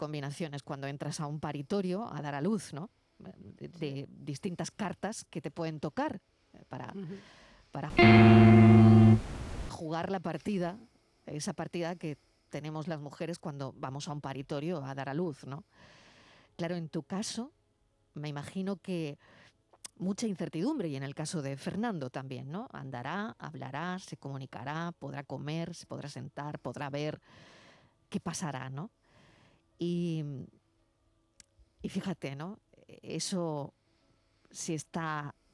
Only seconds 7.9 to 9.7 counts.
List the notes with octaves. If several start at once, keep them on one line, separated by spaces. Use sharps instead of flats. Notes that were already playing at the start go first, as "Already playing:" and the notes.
A2 F4